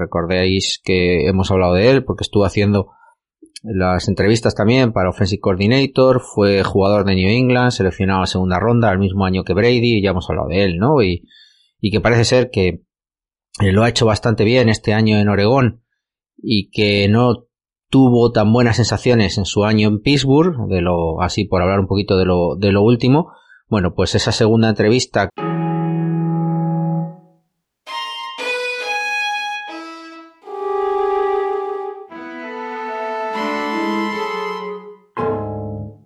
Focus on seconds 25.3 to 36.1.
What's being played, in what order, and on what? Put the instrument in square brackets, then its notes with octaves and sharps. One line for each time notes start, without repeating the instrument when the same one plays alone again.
[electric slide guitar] E3 F#3 G#4
[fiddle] A#5 C6
B4
G#5
E4
[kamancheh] G4 G#4
[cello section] B3 [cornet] E4
[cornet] A4
[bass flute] E5
[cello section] A3 D4 F#4 [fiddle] B5 C6
[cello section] G#3 [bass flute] E4
[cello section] F#3 [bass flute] G#4 [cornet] A4
[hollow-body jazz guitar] D2 G#2 F3 A4 G#5 C6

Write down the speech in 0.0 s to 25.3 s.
recordéis que hemos hablado de él porque estuvo haciendo las entrevistas también para Offensive Coordinator, fue jugador de New England, seleccionado a segunda ronda el mismo año que Brady, ya hemos hablado de él, ¿no? Y, y que parece ser que eh, lo ha hecho bastante bien este año en Oregón y que no tuvo tan buenas sensaciones en su año en Pittsburgh, de lo, así por hablar un poquito de lo, de lo último, bueno, pues esa segunda entrevista